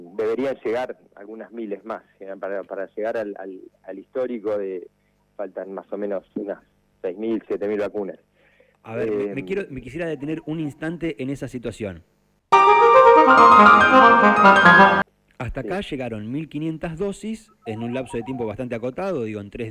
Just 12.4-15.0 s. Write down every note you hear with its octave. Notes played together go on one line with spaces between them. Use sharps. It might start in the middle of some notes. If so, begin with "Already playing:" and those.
G4 A#5 D6
G#4
A#4
C5
A#4
D#4
C4
F6
A#3 C6 D#6
C6 D#6
G#3
D6 F6
D#6 G6
C4
A#3
G#3
D#6
G3 F6
G6
F3 F6 G#6
G3